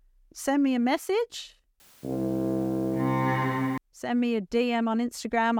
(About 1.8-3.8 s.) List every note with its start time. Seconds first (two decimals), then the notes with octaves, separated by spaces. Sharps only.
2.04 C2
2.96 C3 C4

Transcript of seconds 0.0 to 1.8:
Send me a message.